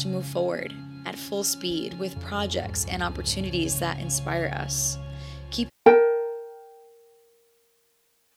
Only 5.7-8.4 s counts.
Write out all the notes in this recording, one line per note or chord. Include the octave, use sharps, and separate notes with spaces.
A#4 G5 A5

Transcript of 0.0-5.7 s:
to move forward at full speed with projects and opportunities that inspire us. Keep